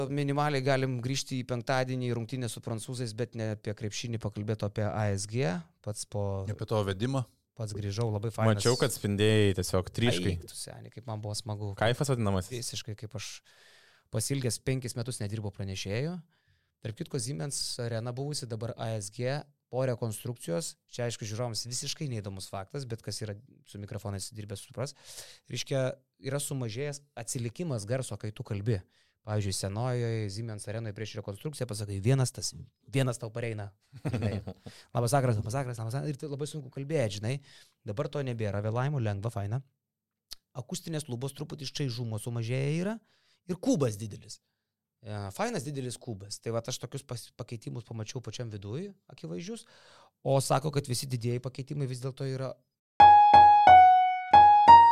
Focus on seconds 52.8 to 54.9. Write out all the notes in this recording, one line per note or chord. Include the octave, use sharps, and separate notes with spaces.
G#5
G#5
F#5
G#5
A#5